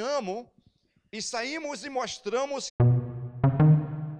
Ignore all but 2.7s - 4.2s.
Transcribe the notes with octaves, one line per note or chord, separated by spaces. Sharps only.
B2
C#3
D#3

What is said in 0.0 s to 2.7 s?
amo, e saímos e mostramos